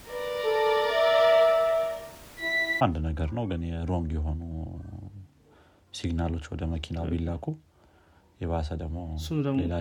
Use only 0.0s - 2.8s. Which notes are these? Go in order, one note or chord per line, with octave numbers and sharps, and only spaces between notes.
A#4 B4 D5
A4
E5
E4 B6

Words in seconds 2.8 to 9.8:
አንድ ነገር ነው ግን የ wrong የሆኑ signal ኦች ወደ መኪናው ቢላኩ የባሰ ደግሞ ሌላ